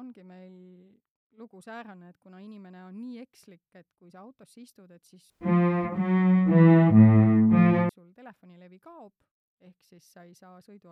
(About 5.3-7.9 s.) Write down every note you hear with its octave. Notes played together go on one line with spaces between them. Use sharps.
F3
F#3
E3
A2
F3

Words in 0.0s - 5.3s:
ongi meil lugu säärane, et kuna inimene on nii ekslik, et kui sa autosse istud, et siis